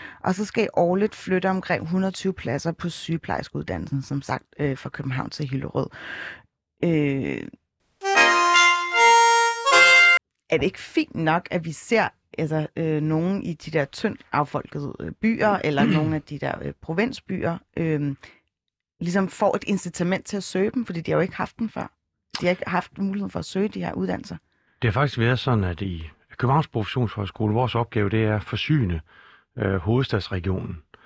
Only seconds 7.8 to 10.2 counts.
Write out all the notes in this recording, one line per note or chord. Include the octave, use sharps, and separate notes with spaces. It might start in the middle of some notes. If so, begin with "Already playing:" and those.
G4
A#3 C#4 F4 D#5
F5
A#4 F5
C#5
F4 G#4 C5 F5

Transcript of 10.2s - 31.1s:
er det ikke fint nok, at vi ser altså, øh, nogle i de der tyndt affolkede øh, byer, eller nogle af de der øh, provinsbyer, øh, ligesom får et incitament til at søge dem, fordi de har jo ikke haft den før. De har ikke haft muligheden for at søge de her uddannelser. Det har faktisk været sådan, at i Københavns Professionshøjskole, vores opgave det er at forsyne øh, hovedstadsregionen